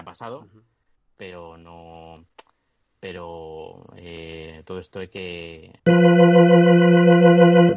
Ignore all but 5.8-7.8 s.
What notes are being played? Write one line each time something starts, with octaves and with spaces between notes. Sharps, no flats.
F3 B4